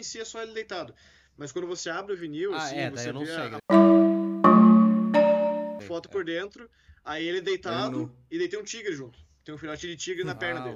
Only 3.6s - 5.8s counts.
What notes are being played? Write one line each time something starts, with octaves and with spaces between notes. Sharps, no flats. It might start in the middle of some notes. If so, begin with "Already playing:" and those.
G3 E4 E5 D6
F#3 A3 D4 F4
D4 D5 A#5